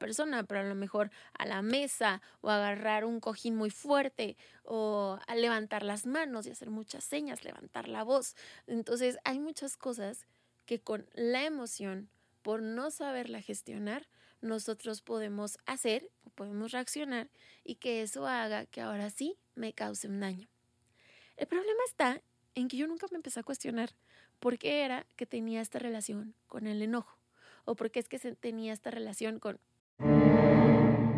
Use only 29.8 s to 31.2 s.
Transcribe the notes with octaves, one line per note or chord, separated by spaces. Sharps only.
D2 A#2 D3 D#3 G#3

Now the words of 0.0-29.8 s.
persona, pero a lo mejor a la mesa o agarrar un cojín muy fuerte o levantar las manos y hacer muchas señas, levantar la voz. Entonces hay muchas cosas que con la emoción por no saberla gestionar, nosotros podemos hacer o podemos reaccionar y que eso haga que ahora sí me cause un daño. El problema está en que yo nunca me empecé a cuestionar por qué era que tenía esta relación con el enojo o por qué es que tenía esta relación con